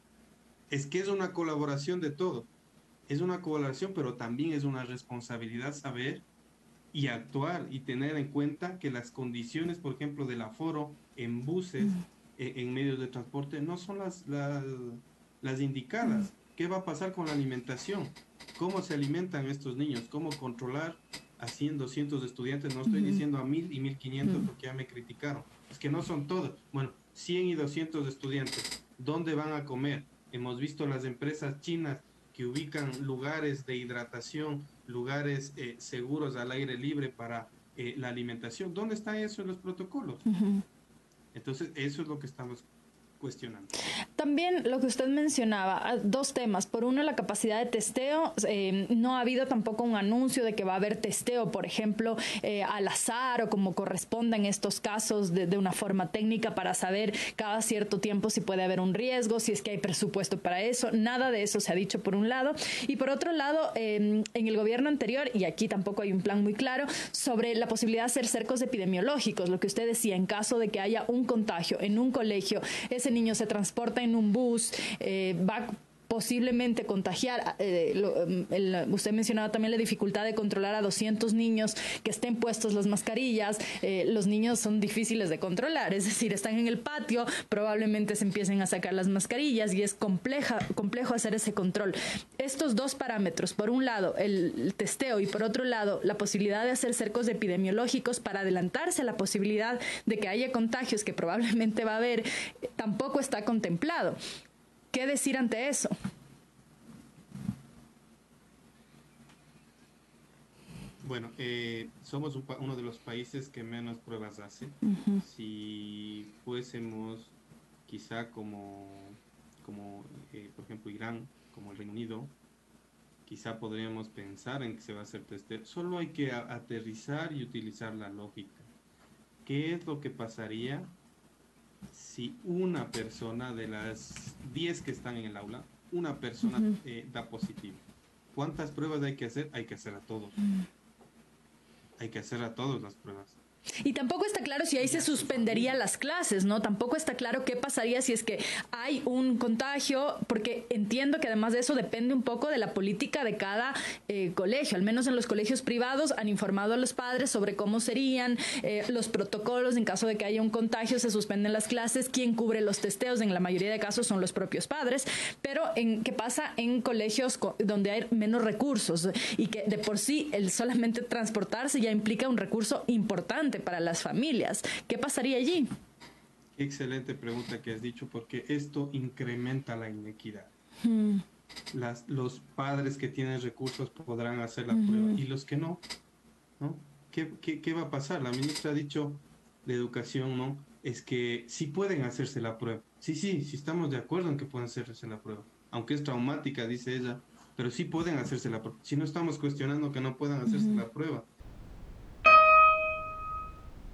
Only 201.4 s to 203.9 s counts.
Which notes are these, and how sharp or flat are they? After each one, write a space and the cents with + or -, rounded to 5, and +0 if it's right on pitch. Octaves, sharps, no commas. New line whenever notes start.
D#5 +20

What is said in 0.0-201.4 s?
es que es una colaboración de todo. Es una colaboración, pero también es una responsabilidad saber y actuar y tener en cuenta que las condiciones, por ejemplo, del aforo en buses, eh, en medios de transporte, no son las, las indicadas. ¿Qué va a pasar con la alimentación? ¿Cómo se alimentan estos niños? ¿Cómo controlar a 100, 200 estudiantes, no estoy diciendo a 1000 y 1500 porque ya me criticaron, es que no son todos. Bueno, 100 y 200 estudiantes, ¿dónde van a comer? Hemos visto las empresas chinas que ubican lugares de hidratación, lugares eh, seguros al aire libre para eh, la alimentación. ¿Dónde está eso en los protocolos? Entonces, eso es lo que estamos cuestionando. También lo que usted mencionaba, ah, dos temas. Por uno, la capacidad de testeo. Eh, no ha habido tampoco un anuncio de que va a haber testeo, por ejemplo, eh, al azar o como corresponda en estos casos de, una forma técnica para saber cada cierto tiempo si puede haber un riesgo, si es que hay presupuesto para eso. Nada de eso se ha dicho por un lado. Y por otro lado, em, en el gobierno anterior, y aquí tampoco hay un plan muy claro, sobre la posibilidad de hacer cercos epidemiológicos, lo que usted decía, en caso de que haya un contagio en un colegio, ese niño se transporta en un bus, eh, va posiblemente contagiar. Eh, mm, usted mencionaba también la dificultad de controlar a 200 niños que estén puestos las mascarillas. Eh, los niños son difíciles de controlar, es decir, están en el patio, probablemente se empiecen a sacar las mascarillas y es compleja, complejo hacer ese control. Estos dos parámetros, por un lado el testeo y por otro lado la posibilidad de hacer cercos epidemiológicos para adelantarse a la posibilidad de que haya contagios que probablemente va a haber, tampoco está contemplado. ¿Qué decir ante eso? Bueno, eh, somos uno de los países que menos pruebas hace. Si fuésemos quizá como, como eh, por ejemplo, Irán, como el Reino Unido, quizá podríamos pensar en que se va a hacer testeo. Solo hay que aterrizar y utilizar la lógica. ¿Qué es lo que pasaría si una persona de las 10 que están en el aula, una persona eh, da positivo. ¿Cuántas pruebas hay que hacer? Hay que hacer a todos. Hay que hacer a todos las pruebas. Y tampoco está claro si ahí se suspenderían las clases, ¿no? Tampoco está claro qué pasaría si es que hay un contagio, porque entiendo que además de eso depende un poco de la política de cada eh, colegio. Al menos en los colegios privados han informado a los padres sobre cómo serían eh, los protocolos en caso de que haya un contagio, se suspenden las clases, quién cubre los testeos, en la mayoría de casos son los propios padres, pero en, ¿qué pasa en colegios donde hay menos recursos y que de por sí el solamente transportarse ya implica un recurso importante? Para las familias. ¿Qué pasaría allí? Excelente pregunta que has dicho porque esto incrementa la inequidad. Hmm. Las, los padres que tienen recursos podrán hacer la prueba y los que no, ¿no? ¿Qué, ¿Qué, va a pasar? La ministra ha dicho de educación, ¿no? Es que sí pueden hacerse la prueba. Sí, sí, sí estamos de acuerdo en que pueden hacerse la prueba. Aunque es traumática, dice ella, pero sí pueden hacerse la prueba. Si no estamos cuestionando que no puedan hacerse la prueba,